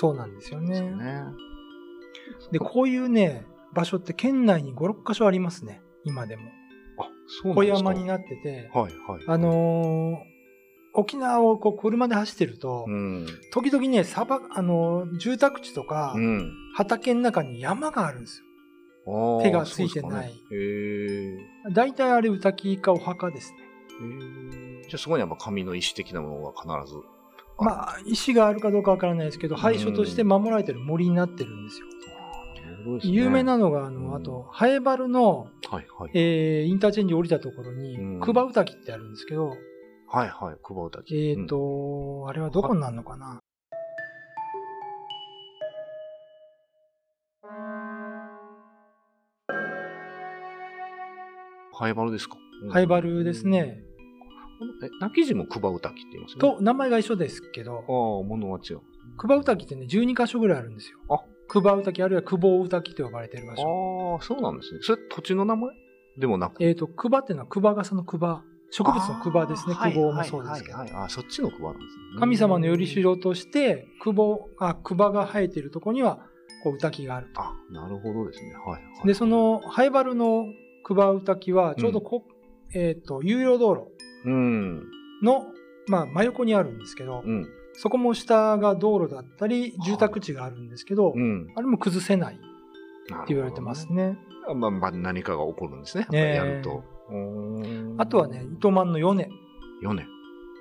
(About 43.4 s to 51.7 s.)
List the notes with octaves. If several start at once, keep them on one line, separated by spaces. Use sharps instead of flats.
E5
A6
A5
G4
G#5
F#7
D#5
G#3 A3
E3 G#3 F#4 C#5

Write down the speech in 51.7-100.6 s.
ハイバルですか？ハイバルです。ね。うんえ、泣き地も久保田木って言います？よね。と、名前が一緒ですけどあ、あ、物は違う。クバウタキってね、12箇所ぐらいあるんですよ。あクバウタキ、あるいはクボウタキと呼ばれてる場所。ああ、そうなんですね。それ土地の名前？でもなく。えっ、と、クバっていうのはクバガサのクバ。植物のクバですね。あークボウもそうですけどはい。はいはいあ、そっちのクバなんですね。神様のよりしろとして、クボ、あ、クバが生えているところには、こう、歌木があると。あ、なるほどですね。はい、はい。で、そ、の、ハイバルのクバ歌木は、ちょうどこ、えっ、と、有料道路うん。の、まあ、真横にあるんですけど、うん。そこも下が道路だったり、住宅地があるんですけど、うん。あれも崩せないって言われてます。ね。まあ、まあ、何かが起こるんですね。ねやると。うーんあとはね、糸満の米。四年。